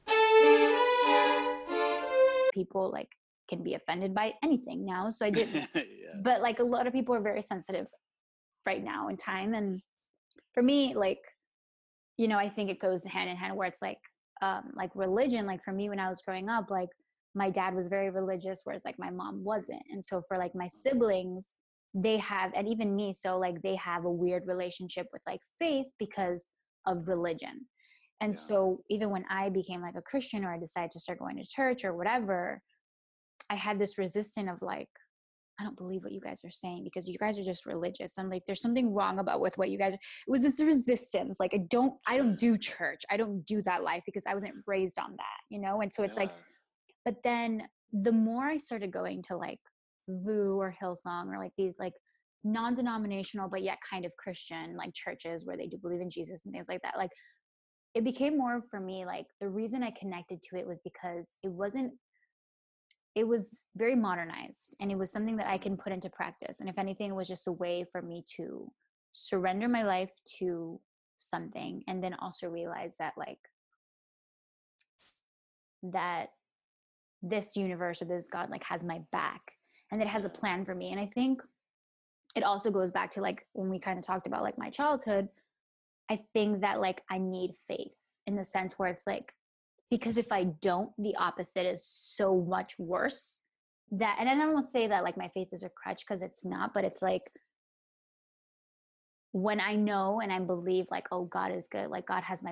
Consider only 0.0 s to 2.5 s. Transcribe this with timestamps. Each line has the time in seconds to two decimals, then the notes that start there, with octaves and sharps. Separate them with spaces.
0.09 A4
0.41 D4 G#4
0.74 B4
1.06 D4 G#4
1.70 D4 F4 A4
2.03 C5